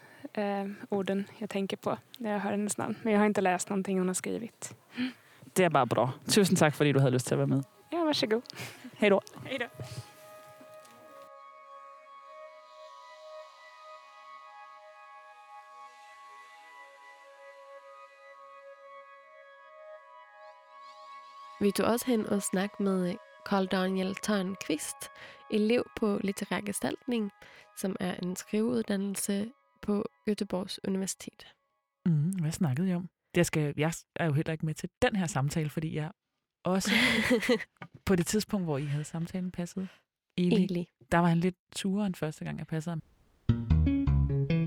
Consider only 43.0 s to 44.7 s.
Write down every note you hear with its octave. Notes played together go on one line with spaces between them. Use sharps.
A#2
D#2
C#4
C#2
C#3
E3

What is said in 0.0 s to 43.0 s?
eh, orden jag tänker på när jag hör hennes namn. Men jag har inte läst någonting hon har skrivit. Det er bare bra. Tusind tak, fordi du havde lyst til at være med. Ja, varsågod. Hej då. Hej då. Vi tog også hen og snakkede med Carl Daniel Törnqvist, elev på litterær gestaltning, som er en skriveuddannelse på Göteborgs Universitet. Mm, hvad snakkede I om? Jeg, skal, jeg er jo heller ikke med til den her samtale, fordi jeg også på det tidspunkt, hvor I havde samtalen passet, Eli, Egentlig. der var han lidt end første gang, jeg passede ham.